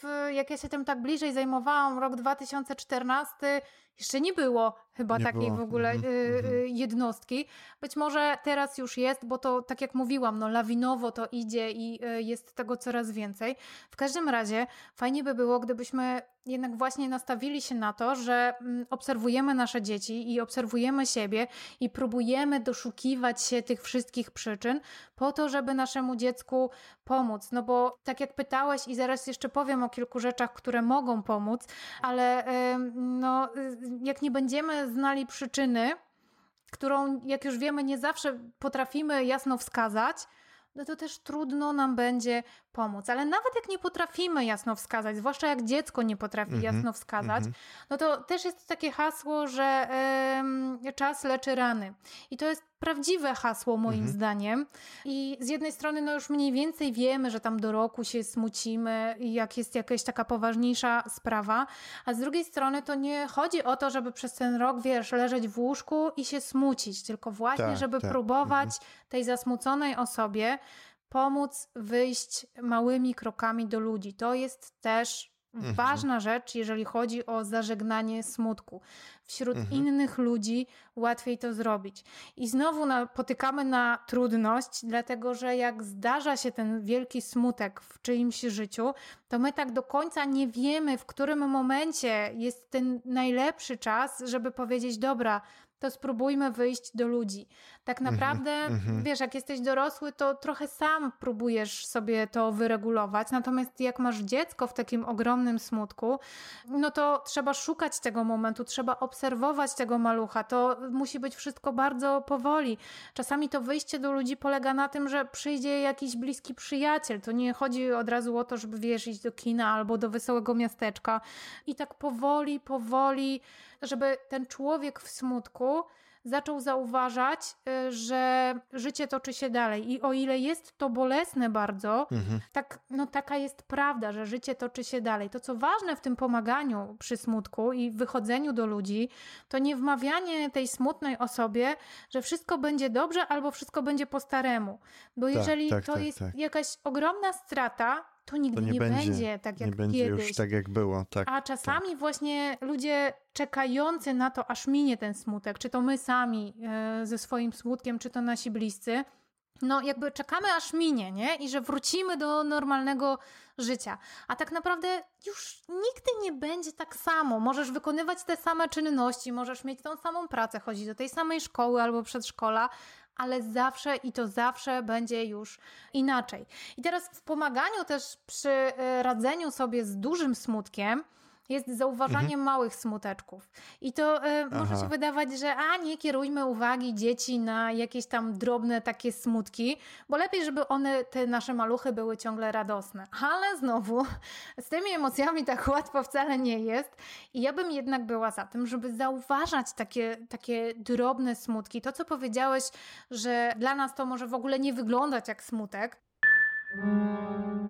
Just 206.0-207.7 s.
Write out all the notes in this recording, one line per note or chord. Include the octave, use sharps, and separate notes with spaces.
A6
G3 G#3